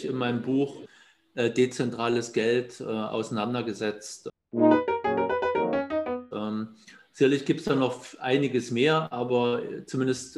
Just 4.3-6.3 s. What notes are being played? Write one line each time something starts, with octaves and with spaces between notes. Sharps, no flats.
A#2 G#3 D#4
B4
A#4
A#2 F#3 C#4 G#4
A#4
B4
B4
F2 D#3 F#3 A#3 A#4
C#4
D#4
B3